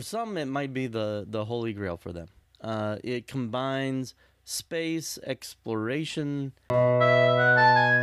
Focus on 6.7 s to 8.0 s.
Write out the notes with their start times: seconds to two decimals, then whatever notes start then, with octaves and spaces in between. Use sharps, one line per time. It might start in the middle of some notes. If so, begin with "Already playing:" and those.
Already playing: B2
7.01 E5
7.38 F#5
7.57 A5
7.76 G#5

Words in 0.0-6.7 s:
some it might be the the holy grail for them. Uh, it combines space exploration